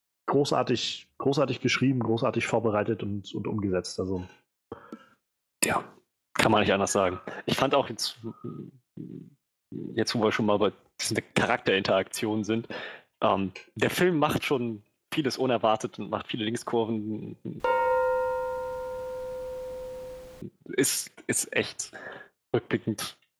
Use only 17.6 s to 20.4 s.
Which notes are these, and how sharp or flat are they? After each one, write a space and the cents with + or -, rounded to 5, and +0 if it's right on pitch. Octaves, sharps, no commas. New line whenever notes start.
C5 -40 A#5 +0